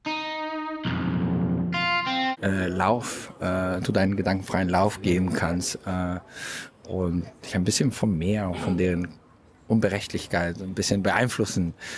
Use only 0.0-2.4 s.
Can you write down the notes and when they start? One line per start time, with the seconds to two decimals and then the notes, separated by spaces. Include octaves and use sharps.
0.07 D#4
0.85 B1 F2
1.74 F4
2.07 C4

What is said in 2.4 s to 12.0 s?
äh, Lauf, äh, du deinen Gedanken freien Lauf geben kannst äh, und dich ein bisschen vom Meer und von deren Unberechtigkeit ein bisschen beeinflussen